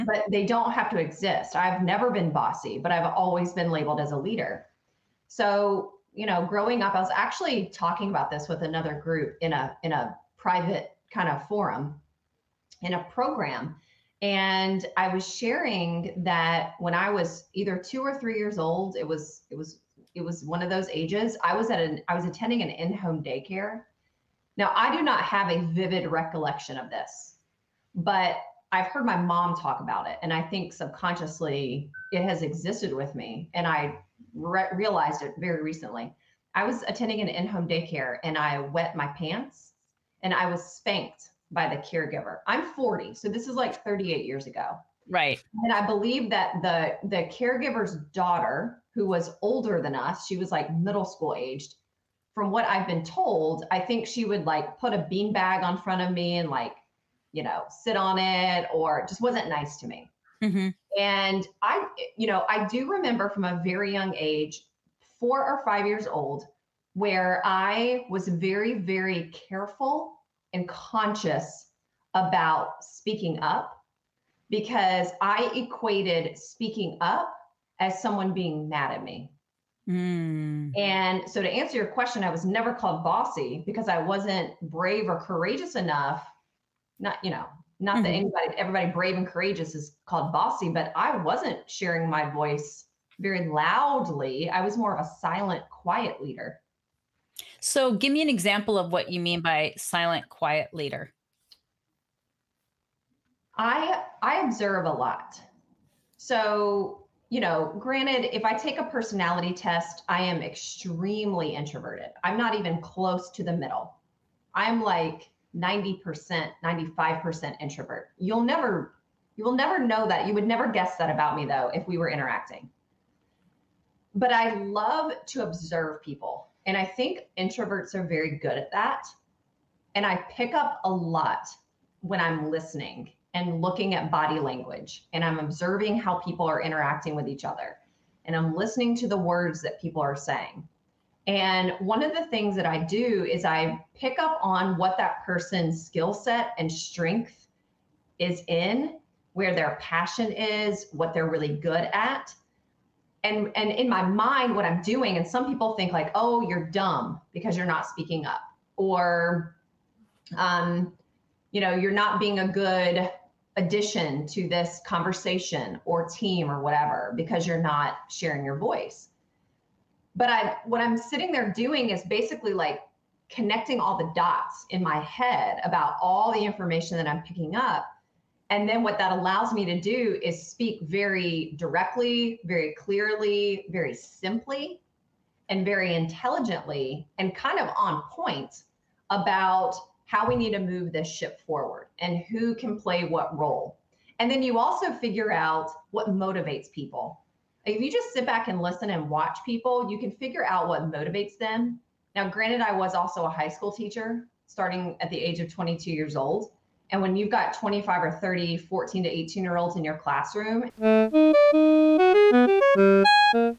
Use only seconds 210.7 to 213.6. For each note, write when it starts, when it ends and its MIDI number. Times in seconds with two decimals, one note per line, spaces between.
210.80 211.03 57
211.13 211.31 63
211.33 211.52 74
211.53 211.94 63
211.98 212.12 66
212.14 212.30 68
212.32 212.42 59
212.47 212.59 67
212.61 212.75 73
212.76 213.02 55
213.05 213.31 80
213.33 213.48 58